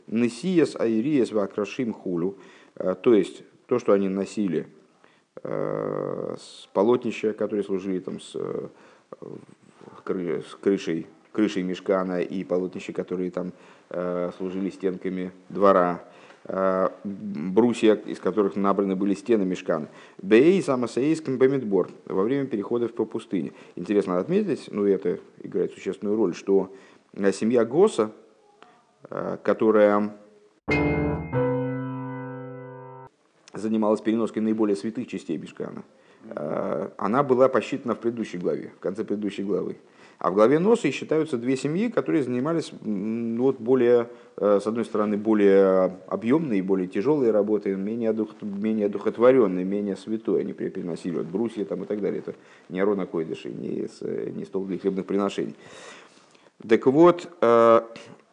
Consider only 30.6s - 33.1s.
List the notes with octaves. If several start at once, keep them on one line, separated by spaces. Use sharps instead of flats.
E1 C#2 D3 D4 C7 D#7
C3 B4